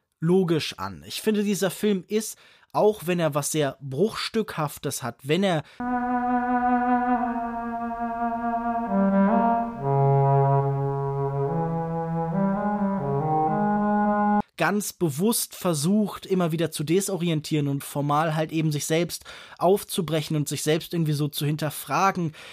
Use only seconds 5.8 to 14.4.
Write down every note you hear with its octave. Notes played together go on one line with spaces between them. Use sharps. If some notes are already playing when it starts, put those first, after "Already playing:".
Already playing: B3
A#3
G3
G3
A#3
C#3
C#3
E3
G3
G#3
G3
C#3
D#3
G#3
G#3
G#3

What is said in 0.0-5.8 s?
logisch an. Ich finde, dieser Film ist auch wenn er was sehr Bruchstückhaftes hat, wenn er